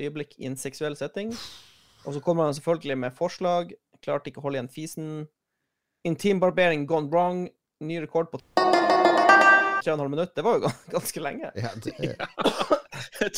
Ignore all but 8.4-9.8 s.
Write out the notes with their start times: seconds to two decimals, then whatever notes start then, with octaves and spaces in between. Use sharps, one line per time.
8.57 F#4
8.73 F4
8.90 F#4
9.05 F4
9.17 F#4
9.29 G4
9.41 G4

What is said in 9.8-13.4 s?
3,5 minutter. Det var jo ganske lenge. Ja, det, jeg